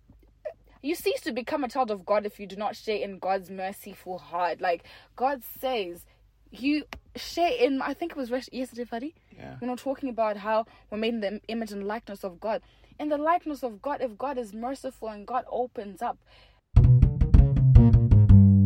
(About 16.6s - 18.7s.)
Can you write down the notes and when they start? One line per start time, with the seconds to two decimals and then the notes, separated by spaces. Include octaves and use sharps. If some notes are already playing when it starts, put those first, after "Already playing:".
16.76 A#2
16.84 B2
17.02 D3
17.21 D#3
17.34 D3
17.38 C#3
17.56 C3
17.75 A#2
17.93 A#2
18.11 G#2
18.29 G2